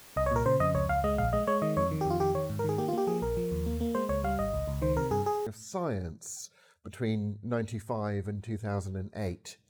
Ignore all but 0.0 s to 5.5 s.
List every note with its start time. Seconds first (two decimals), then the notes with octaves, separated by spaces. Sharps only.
0.16 C2 D#5
0.26 C#5
0.31 A#2 A#4
0.46 C#3 C5
0.60 F2 D#5
0.75 C#2 C#5
0.89 C#2 F5
1.04 G#3 D#5
1.18 A#1 F5
1.33 G#3 D#5
1.47 G#3 C#5
1.62 D#3 D#5
1.77 F2 C#5
1.91 D#3
2.01 G4
2.05 F2 F4
2.20 D#3 G4
2.35 D#3 C#5
2.50 G#2
2.59 A#4
2.64 D#3 G#4
2.78 A#3 G4
2.88 F4
2.93 A#3 G4
3.07 F3 G#4
3.22 A#1 A#4
3.37 F3
3.51 D#2
3.66 A#3
3.81 A#3
3.95 G#3 C5
4.09 C#2 C#5
4.24 G3 F5
4.39 G#1 D#5
4.53 C#2
4.67 C#2
4.82 D#3 C5
4.97 C3 A#4
5.11 G2 G#4
5.26 G#4